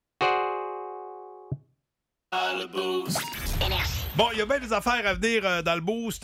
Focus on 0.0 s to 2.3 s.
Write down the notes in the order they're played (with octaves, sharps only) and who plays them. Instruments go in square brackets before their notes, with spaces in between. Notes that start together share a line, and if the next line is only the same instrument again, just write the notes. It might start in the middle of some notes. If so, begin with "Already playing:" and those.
[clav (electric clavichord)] F#4 G#4 C5 D5 F#5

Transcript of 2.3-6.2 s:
Bon, il y a bien des affaires à venir euh, dans le boost.